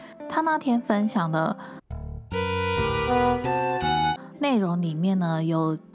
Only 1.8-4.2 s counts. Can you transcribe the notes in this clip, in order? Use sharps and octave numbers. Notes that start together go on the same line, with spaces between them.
D1
F#2 A#4 B4
G#1 D2 A2 G4
E1 B3
C3 F#4 C5 A5
D#2 F#5 G#5